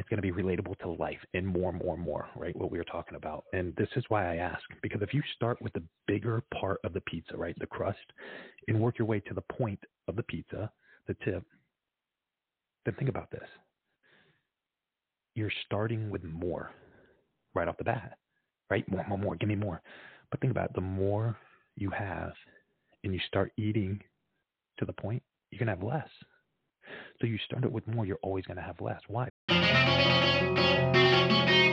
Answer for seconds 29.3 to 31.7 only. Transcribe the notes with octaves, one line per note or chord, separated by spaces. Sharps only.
F2 F3
G#3
C3
C4
F2 C#4
C#4
F2
C#4
F2 C#4
F#3
F2 C#4
C3
C4 F#4
C4
F3 C#4
G#3 C#4
D#4 F#4